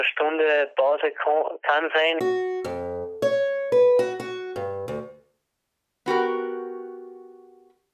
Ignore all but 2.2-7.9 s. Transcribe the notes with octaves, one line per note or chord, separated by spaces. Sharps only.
F#4
F2
C#5
B4
F#4
F#4
G2
D2
B3 F#4 G4 A#4